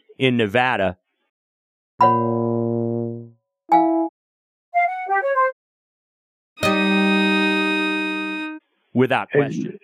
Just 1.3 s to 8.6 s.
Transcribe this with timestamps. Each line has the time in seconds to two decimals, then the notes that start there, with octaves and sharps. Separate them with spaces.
2.01 A#2 C#5 F#5 B5
3.72 E4 F5 G#5
4.72 F5
4.87 F#5
5.08 G4
5.22 C#5
5.33 C5
6.63 G3 D#4 D#5 D#6